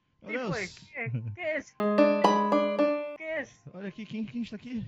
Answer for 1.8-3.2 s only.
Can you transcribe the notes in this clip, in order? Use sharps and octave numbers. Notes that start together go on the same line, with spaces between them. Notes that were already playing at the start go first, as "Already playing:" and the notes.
Already playing: G#3
D4
G#3 B5
D4
D4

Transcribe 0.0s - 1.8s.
Quem foi? Deus! Quem é, quem é esse?